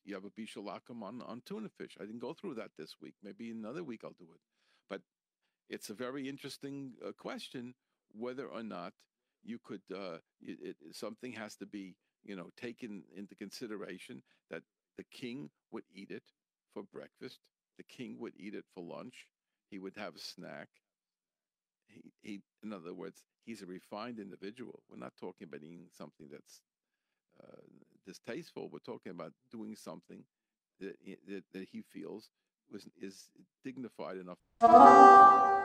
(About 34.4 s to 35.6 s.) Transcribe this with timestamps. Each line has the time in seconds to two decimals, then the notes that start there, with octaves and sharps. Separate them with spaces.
34.62 A#3
34.68 E4
34.73 B3
34.79 C#4
34.84 G4